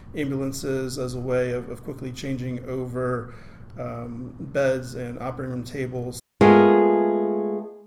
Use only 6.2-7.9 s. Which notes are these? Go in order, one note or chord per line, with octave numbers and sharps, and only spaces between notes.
G#3 A3 B3 F4 G#4 A#4